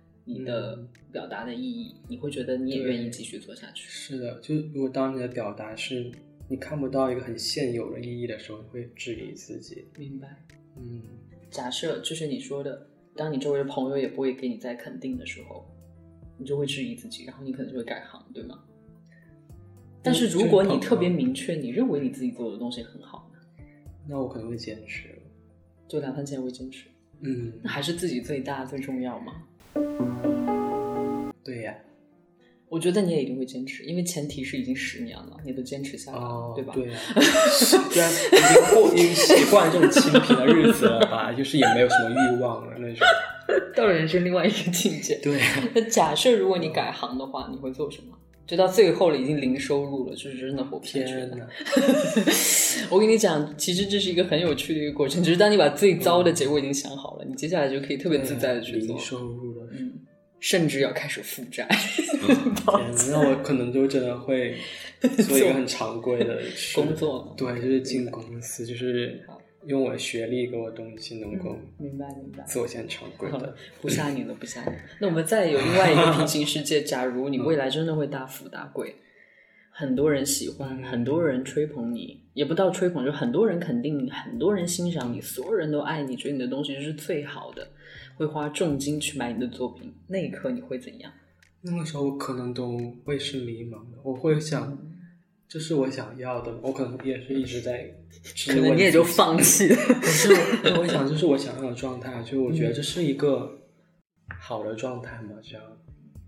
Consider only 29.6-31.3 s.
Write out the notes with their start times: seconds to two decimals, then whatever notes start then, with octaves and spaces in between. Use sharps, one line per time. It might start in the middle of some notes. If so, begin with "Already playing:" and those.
29.76 D4
30.00 B2
30.24 D4
30.48 G#4
30.72 G#4
30.96 G#4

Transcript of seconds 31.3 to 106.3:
对呀。我觉得你也一定会坚持，因为前提是已经十年了，你都坚持下来了，哦，对吧？对呀，虽然已经过已经习惯这种清贫的日子了吧，就是也没有什么欲望了那种。到了人生另外一个境界。对，那假设如果你改行的话，你会做什么？就到最后了，已经零收入了，就是真的活不下去了。我跟你讲，其实这是一个很有趣的一个过程，就是当你把最糟的结果已经想好了，你接下来就可以特别自在的去做零，收入了。嗯，甚至要开始负债。天，那我可能就真的会做一个很常规的工作对，就是进公司，就是用我的学历给我东西能够明白明白。做一些常规好的。，不吓你了，不吓你。那我们再有另外一个平行世界，假如你未来真的会大富大贵，很多人喜欢，很多人吹捧你，也不到吹捧，就很多人肯定你，很多人欣赏你，所有人都爱你，觉得你的东西是最好的，会花重金去买你的作品，那一刻你会怎样？那个时候可能都会是迷茫的，我会想，这是我想要的，我可能也是一直在可能你也就放弃了。可是我我想，这是我想要的状态，就我觉得这是一个好的状态嘛，这样。